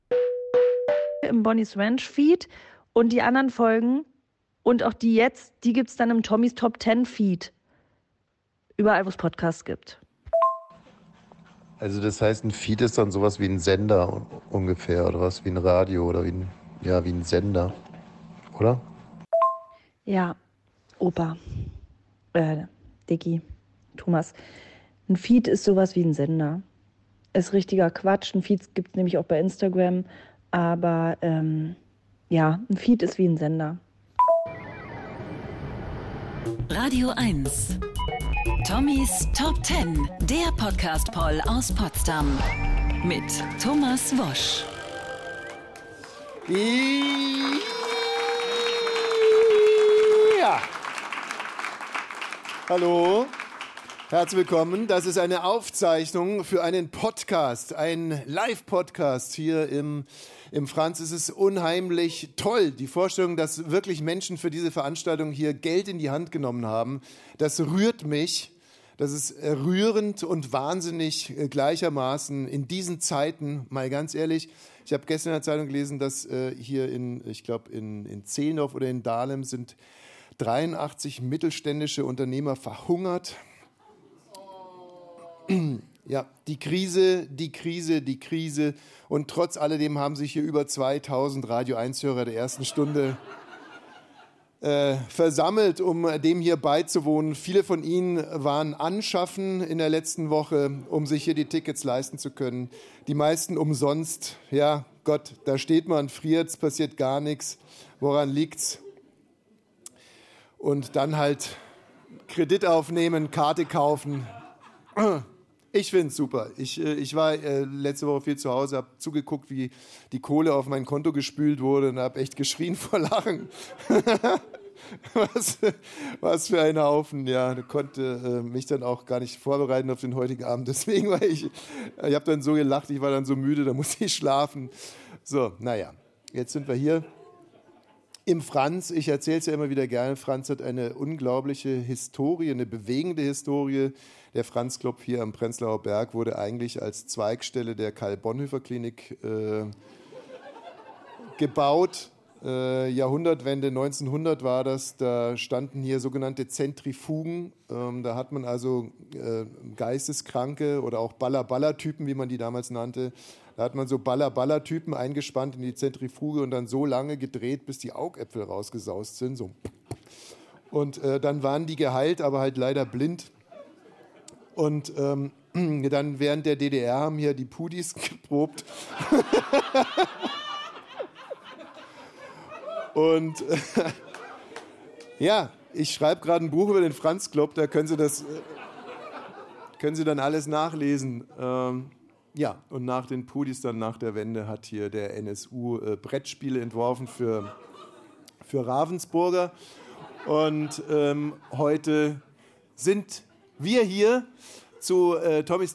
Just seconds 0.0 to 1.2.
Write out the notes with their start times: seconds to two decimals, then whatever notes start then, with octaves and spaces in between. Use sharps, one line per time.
0.11 B4
0.54 B4
0.88 D5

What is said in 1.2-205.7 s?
im Bonnie's Ranch Feed und die anderen Folgen und auch die jetzt, die gibt's dann im Tommys Top 10 Feed. Überall, wo es Podcasts gibt. Also das heißt, ein Feed ist dann sowas wie ein Sender ungefähr oder was wie ein Radio oder wie ein, ja, wie ein Sender, oder? Ja, Opa, äh, Dicky, Thomas. Ein Feed ist sowas wie ein Sender. Ist richtiger Quatsch. Ein Feed gibt es nämlich auch bei Instagram. Aber ähm, ja, ein Feed ist wie ein Sender. Radio 1. Tommys Top 10. Der Podcast-Poll aus Potsdam. Mit Thomas Wosch. Ja. Hallo. Herzlich willkommen. Das ist eine Aufzeichnung für einen Podcast, ein Live-Podcast hier im, im Franz. Es ist unheimlich toll, die Vorstellung, dass wirklich Menschen für diese Veranstaltung hier Geld in die Hand genommen haben. Das rührt mich. Das ist rührend und wahnsinnig äh, gleichermaßen in diesen Zeiten, mal ganz ehrlich. Ich habe gestern in der Zeitung gelesen, dass äh, hier in, ich glaube, in, in Zehlendorf oder in Dahlem sind 83 mittelständische Unternehmer verhungert ja, die Krise, die Krise, die Krise. Und trotz alledem haben sich hier über 2000 Radio 1-Hörer der ersten Stunde äh, versammelt, um dem hier beizuwohnen. Viele von ihnen waren anschaffen in der letzten Woche, um sich hier die Tickets leisten zu können. Die meisten umsonst. Ja, Gott, da steht man, friert, es passiert gar nichts. Woran liegt's? Und dann halt Kredit aufnehmen, Karte kaufen. Ich finde es super. Ich, äh, ich war äh, letzte Woche viel zu Hause, habe zugeguckt, wie die Kohle auf mein Konto gespült wurde und habe echt geschrien vor Lachen. was, was für ein Haufen. Ja, konnte äh, mich dann auch gar nicht vorbereiten auf den heutigen Abend. Deswegen war ich, ich habe dann so gelacht, ich war dann so müde, da musste ich schlafen. So, naja, jetzt sind wir hier im Franz, ich erzähle es ja immer wieder gerne, Franz hat eine unglaubliche Historie, eine bewegende Historie. Der Franz Club hier am Prenzlauer Berg wurde eigentlich als Zweigstelle der Karl-Bonhoeffer-Klinik äh, gebaut. Äh, Jahrhundertwende 1900 war das, da standen hier sogenannte Zentrifugen. Ähm, da hat man also äh, Geisteskranke oder auch Baller-Baller-Typen, wie man die damals nannte, da hat man so Baller-Baller-Typen eingespannt in die Zentrifuge und dann so lange gedreht, bis die Augäpfel rausgesaust sind. So. Und äh, dann waren die geheilt, aber halt leider blind. Und ähm, dann während der DDR haben hier die Pudis geprobt. Und äh, ja, ich schreibe gerade ein Buch über den Franz Club, da können Sie das, äh, können Sie dann alles nachlesen. Ähm, ja, und nach den Pudis, dann nach der Wende, hat hier der NSU äh, Brettspiele entworfen für, für Ravensburger. Und ähm, heute sind Wir hier zu äh, Tommys